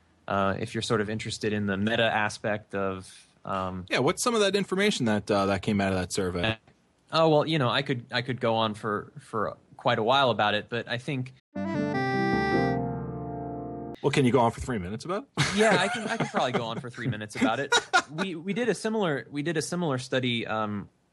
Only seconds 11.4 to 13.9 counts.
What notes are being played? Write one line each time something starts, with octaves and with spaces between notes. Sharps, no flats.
G2 D4
E4
D3 A3 D4
C3 G4
E3 G3
D2
C3 F3 A#3 F4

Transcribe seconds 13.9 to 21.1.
Well, can you go on for three minutes about? it? yeah, I can. I can probably go on for three minutes about it. We we did a similar we did a similar study um,